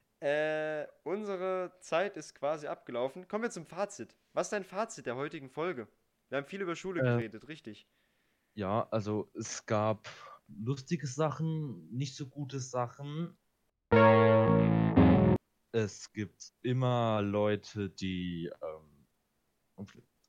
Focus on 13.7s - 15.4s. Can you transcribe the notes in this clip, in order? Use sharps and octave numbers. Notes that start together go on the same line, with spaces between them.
A2 A#4 C#5
A1
E2 G#2 F#3 C4
E1 C2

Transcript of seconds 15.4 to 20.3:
Es gibt immer Leute, die, ähm,